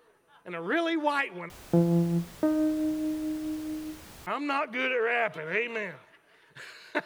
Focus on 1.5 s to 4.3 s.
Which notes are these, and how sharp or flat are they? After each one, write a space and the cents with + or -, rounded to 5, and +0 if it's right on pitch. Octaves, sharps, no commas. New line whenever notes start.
F3 -45
D#4 -10